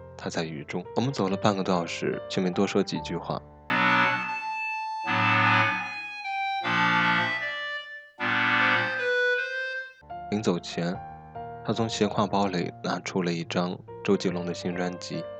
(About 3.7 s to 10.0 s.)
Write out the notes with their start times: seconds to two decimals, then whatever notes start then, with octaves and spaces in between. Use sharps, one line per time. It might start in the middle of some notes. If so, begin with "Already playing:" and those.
Already playing: B2 F#3 B3 D4
3.88 A5
4.28 A5
5.06 A2 F#3 B3 D4
5.45 G#5
5.85 G#5
6.24 G5
6.63 A#2 F3 A#3 D4 F5
7.02 E5
7.41 D5
8.19 A#2 G3 B3 D4
8.59 C5
8.98 B4
9.37 C5